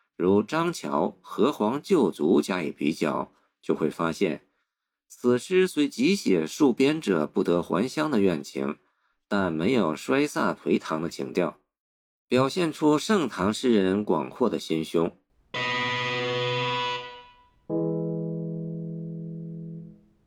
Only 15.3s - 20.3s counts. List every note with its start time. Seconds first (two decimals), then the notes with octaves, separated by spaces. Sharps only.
15.54 B4 D#5
17.70 E3 G#3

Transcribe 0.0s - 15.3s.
如张桥、河皇旧族加以比较，就会发现，此诗虽极写戍边者不得还乡的怨情，但没有衰飒颓唐的情调，表现出盛唐诗人广阔的心胸，